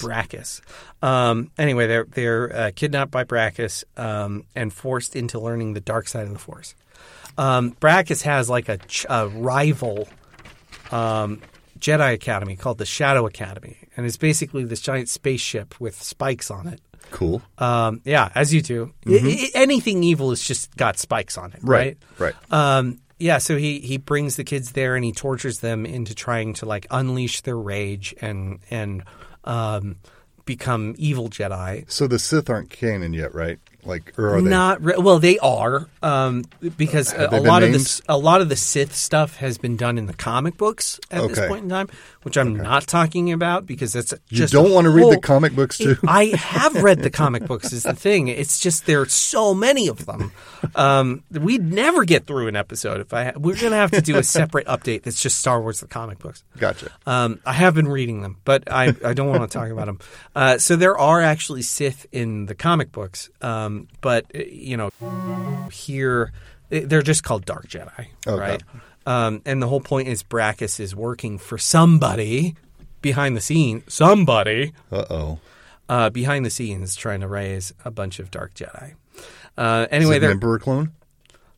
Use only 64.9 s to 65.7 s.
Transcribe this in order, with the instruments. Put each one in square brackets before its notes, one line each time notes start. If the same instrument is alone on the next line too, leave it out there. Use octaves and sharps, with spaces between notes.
[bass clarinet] A#2 [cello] F#3
[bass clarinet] A#2
C#3